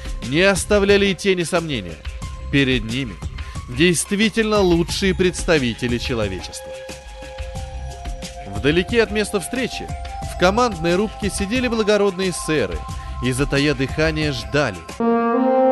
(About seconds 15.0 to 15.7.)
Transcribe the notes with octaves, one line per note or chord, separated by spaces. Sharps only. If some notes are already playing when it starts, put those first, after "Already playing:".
Already playing: A#3
C4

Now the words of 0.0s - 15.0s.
не оставляли и тени сомнения. Перед ними действительно лучшие представители человечества. Вдалеке от места встречи в командной рубке сидели благородные сэры и, затая дыхание, ждали,